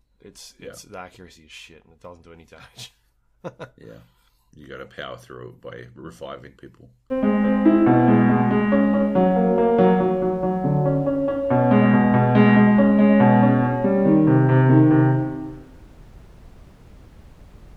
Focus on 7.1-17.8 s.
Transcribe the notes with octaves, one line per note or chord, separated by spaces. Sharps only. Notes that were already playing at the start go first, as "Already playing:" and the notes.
Already playing: C4
G#3
C4
E4
B2
G#3
G#3
G#3
C#4
C#4
F#3
A#3
A#3
F#3
F#3
F#3
F#3
D3
C#4
C#4
C#4
B2
G#3
B2
B2
G#3
G#3
C#4
G#3
B2
C#4
C#4
G3
D#3
C3
C3
D#3
C3